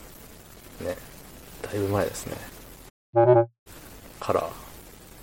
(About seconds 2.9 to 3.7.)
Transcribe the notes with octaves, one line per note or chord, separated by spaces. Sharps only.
A#2
B2
A#2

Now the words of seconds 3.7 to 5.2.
から、